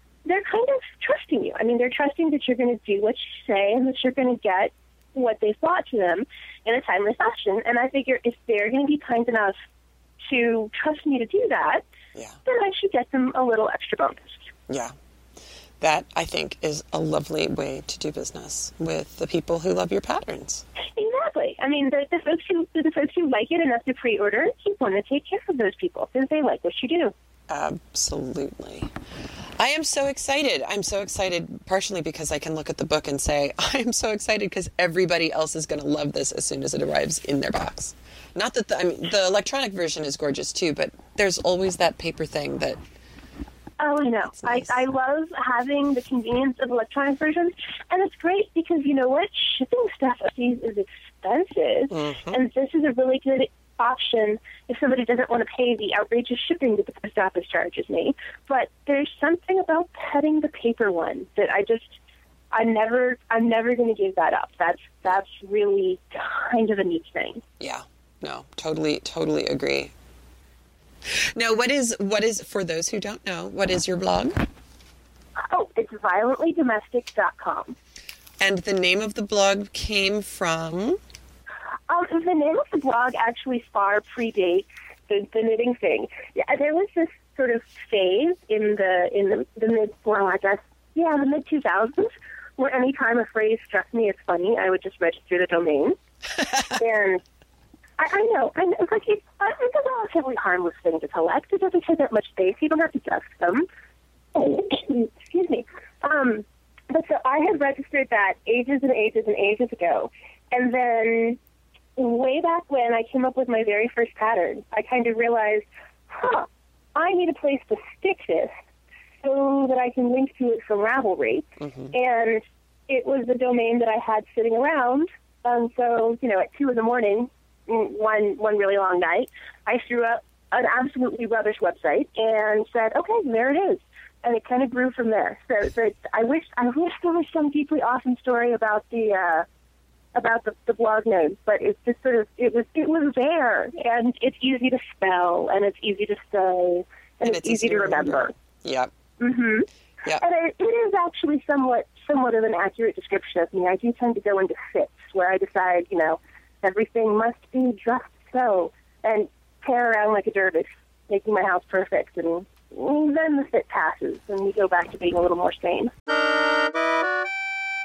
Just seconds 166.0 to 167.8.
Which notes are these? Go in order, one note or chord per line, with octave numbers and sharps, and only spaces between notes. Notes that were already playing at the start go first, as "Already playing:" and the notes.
D4 D#4 A#4 A#5 G6
E4 B4 D#5 D6
F#4 D5
G5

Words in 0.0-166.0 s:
they're kind of trusting you. I mean, they're trusting that you're going to do what you say and that you're going to get what they've brought to them in a timely fashion. And I figure if they're going to be kind enough to trust me to do that, Yeah. then I should get them a little extra bonus. Yeah. That I think is a lovely way to do business with the people who love your patterns. Exactly. I mean, the, the folks who the folks who like it enough to pre-order, you want to take care of those people because they like what you do. Absolutely. I am so excited. I'm so excited partially because I can look at the book and say, I am so excited because everybody else is going to love this as soon as it arrives in their box. Not that the, I mean, the electronic version is gorgeous too, but there's always that paper thing that, Oh, I know. nice. I, I love having the convenience of electronic versions, and it's great because you know what? Shipping stuff overseas is expensive, mm-hmm. and this is a really good option if somebody doesn't want to pay the outrageous shipping that the post office charges me. But there's something about petting the paper one that I just. I'm never, I'm never going to give that up. That's that's really kind of a neat thing. yeah, no, totally, totally agree. Now, what is, what is, for those who don't know, what is your blog? Oh, it's violentlydomestic.com. And the name of the blog came from, Um, the name of the blog actually far predates the, the knitting thing. Yeah, there was this sort of phase in the in the, the mid, well, I guess, yeah, the mid two thousands, where anytime a phrase struck me as funny, I would just register the domain. and I, I know, I know, like it's, uh, it's a relatively harmless thing to collect. It doesn't take that much space. You don't have to dust them. Excuse me. Um, but so I had registered that ages and ages and ages ago, And then way back when I came up with my very first pattern, I kind of realized, huh, I need a place to stick this so that I can link to it from Ravelry. Mm-hmm. And it was the domain that I had sitting around. Um, so, you know, at 2 in the morning, mm, one, one really long night, I threw up an absolutely rubbish website and said, okay, there it is. And it kind of grew from there. So, so it's, I wish I wish there was some deeply awesome story about the uh, about the, the blog name, but it's just sort of it was it was there, and it's easy to spell, and it's easy to say, and, And it's, easy to remember. Yep. hmm Yep. And it, it is actually somewhat somewhat of an accurate description of me. I do tend to go into fits where I decide, you know, everything must be just so, and tear around like a dervish, making my house perfect, and then the fit passes, and we go back to being a little more sane.